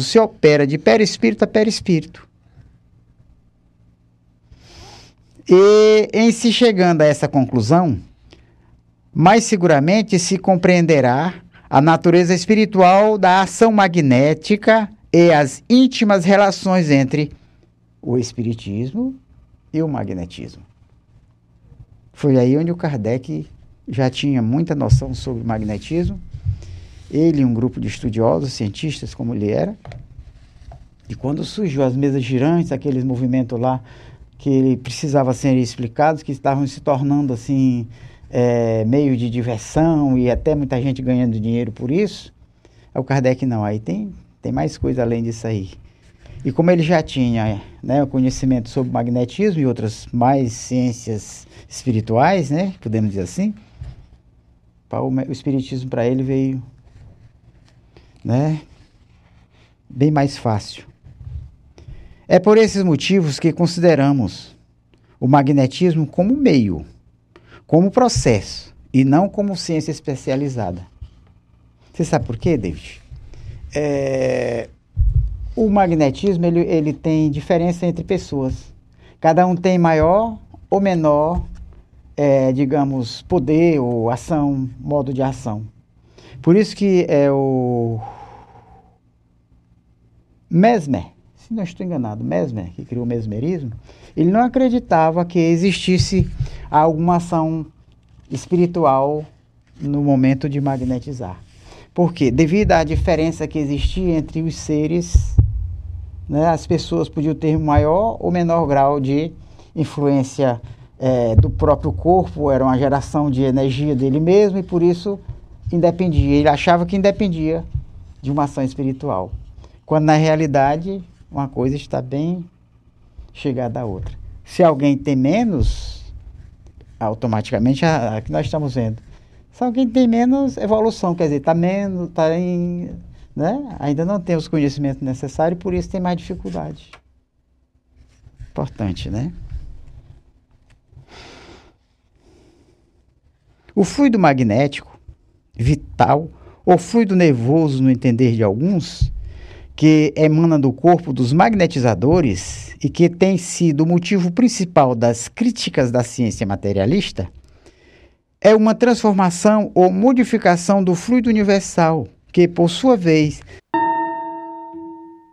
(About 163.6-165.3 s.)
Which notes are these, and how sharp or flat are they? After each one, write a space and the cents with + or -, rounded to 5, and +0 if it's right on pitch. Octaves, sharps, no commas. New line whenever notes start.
E4 +0 A#5 -30